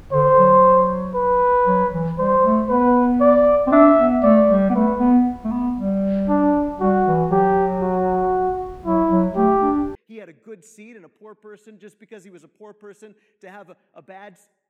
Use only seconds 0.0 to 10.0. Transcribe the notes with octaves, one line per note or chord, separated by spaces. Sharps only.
D3 C5
F#3
B4
F#3
E3
G3 C5
A3
B3 B4
D5
C4
D4 E5
B3
A3 D5
G3
B3
A3 B4
B3
A3
B3
G3
D4
G3 F#4
E3
F#3 G4
F#4
F#3 E4
F#3
A3 G4
D4